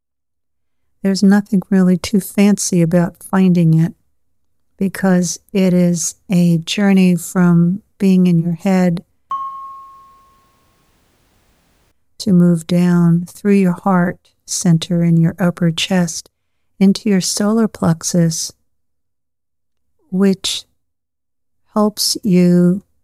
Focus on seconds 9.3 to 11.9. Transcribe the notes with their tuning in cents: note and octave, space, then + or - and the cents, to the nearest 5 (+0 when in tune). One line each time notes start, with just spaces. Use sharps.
C#6 -40